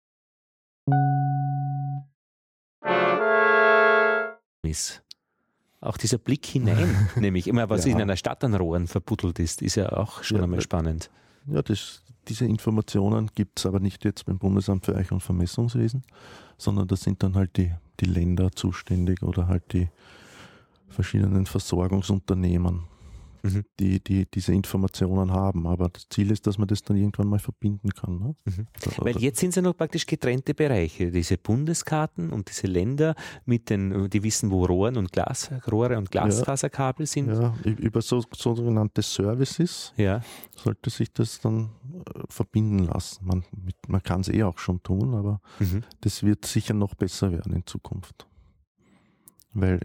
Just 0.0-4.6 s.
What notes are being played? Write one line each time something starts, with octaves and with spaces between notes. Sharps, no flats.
C#3 F#5
C#3 F3 F#3 A3 D4
A3 G#4 A#4 C#5 E5 F5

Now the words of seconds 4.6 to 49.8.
ist. Auch dieser Blick hinein, nämlich immer, was ja. in einer Stadt an Rohren verbuddelt ist, ist ja auch schon ja, einmal spannend. Ja, das, diese Informationen gibt es aber nicht jetzt beim Bundesamt für Eich- und Vermessungswesen, sondern das sind dann halt die, die Länder zuständig oder halt die verschiedenen Versorgungsunternehmen mhm. die, die diese Informationen haben. Aber das Ziel ist, dass man das dann irgendwann mal verbinden kann. Ne? Mhm. Weil jetzt sind es ja noch praktisch getrennte Bereiche. Diese Bundeskarten und diese Länder mit den, die wissen, wo Rohren und Glas, Rohre und Glasfaserkabel sind. Ja, über so, sogenannte Services ja. sollte sich das dann äh, verbinden lassen. Man, man kann es eh auch schon tun, aber mhm. das wird sicher noch besser werden in Zukunft weil